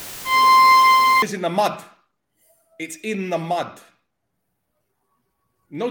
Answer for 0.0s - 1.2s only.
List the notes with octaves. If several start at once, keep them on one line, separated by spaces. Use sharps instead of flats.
C6